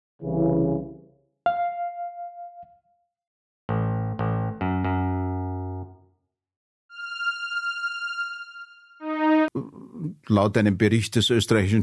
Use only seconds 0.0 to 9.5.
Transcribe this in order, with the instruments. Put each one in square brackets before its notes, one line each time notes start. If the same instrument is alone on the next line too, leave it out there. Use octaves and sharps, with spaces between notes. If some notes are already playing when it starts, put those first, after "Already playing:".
[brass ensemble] C2 C#3 E3
[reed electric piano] F5
[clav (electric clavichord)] A1
A1
F#2
F#2
[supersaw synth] F6
D#4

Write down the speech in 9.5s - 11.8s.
äh, laut einem Bericht des österreichischen